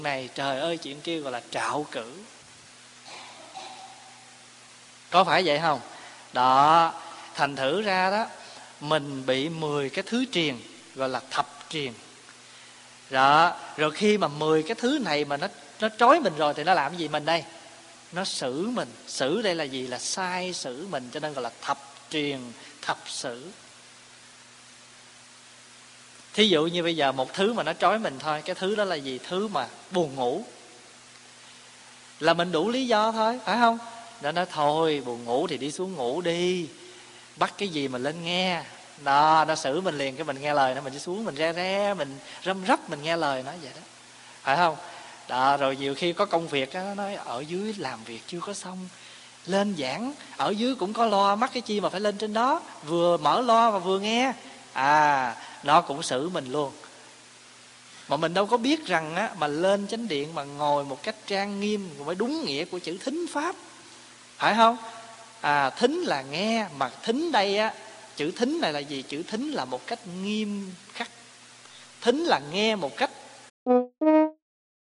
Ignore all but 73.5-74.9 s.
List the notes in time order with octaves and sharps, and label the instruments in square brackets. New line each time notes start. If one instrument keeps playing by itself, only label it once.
[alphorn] B3
D#4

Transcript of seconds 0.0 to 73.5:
này, trời ơi, chuyện kia gọi là trạo cử có phải vậy không? Đó, thành thử ra đó, mình bị 10 cái thứ triền, gọi là thập triền. Đó, rồi khi mà 10 cái thứ này mà nó nó trói mình rồi thì nó làm gì mình đây? Nó xử mình. Xử đây là gì? Là sai xử mình, cho nên gọi là thập truyền thập xử. Thí dụ như bây giờ một thứ mà nó trói mình thôi, cái thứ đó là gì? Thứ mà buồn ngủ. Là mình đủ lý do thôi, phải không? Nó nói thôi buồn ngủ thì đi xuống ngủ đi. Bắt cái gì mà lên nghe. Đó nó xử mình liền cái mình nghe lời nó mình đi xuống mình re re mình râm rắp mình nghe lời nó vậy đó. Phải không? Đó rồi nhiều khi có công việc đó, nó nói ở dưới làm việc chưa có xong lên giảng ở dưới cũng có loa mắc cái chi mà phải lên trên đó vừa mở loa và vừa nghe. À nó cũng xử mình luôn. Mà mình đâu có biết rằng á mà lên chánh điện mà ngồi một cách trang nghiêm phải đúng nghĩa của chữ thính pháp phải không? À thính là nghe, mà thính đây á, chữ thính này là gì? Chữ thính là một cách nghiêm khắc. Thính là nghe một cách